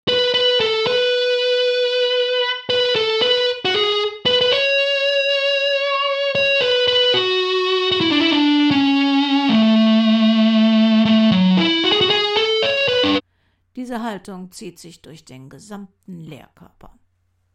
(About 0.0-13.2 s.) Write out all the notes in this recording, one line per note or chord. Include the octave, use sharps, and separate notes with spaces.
B4
B4
A4
B4
B4
A4
B4
F#4
G#4
B4
B4
C#5
C#5
B4
B4
F#4
F#4
E4
D4
E4
D4
C#4
A3
A3
F#3
E4
F#4
G#4
F#4
G#4
A4
C#5
B4
D4